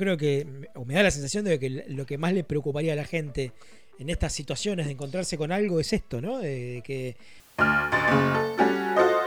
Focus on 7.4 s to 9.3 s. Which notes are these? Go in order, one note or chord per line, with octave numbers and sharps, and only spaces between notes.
D2 F6
A1 D2 C6 A6
F#1 C#3
A4
G3 C#4 F#4 A4
F4 F#4 A4 C5 D#5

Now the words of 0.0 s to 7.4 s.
creo que, o me da la sensación de que lo que más le preocuparía a la gente en estas situaciones de encontrarse con algo es esto, ¿no? De que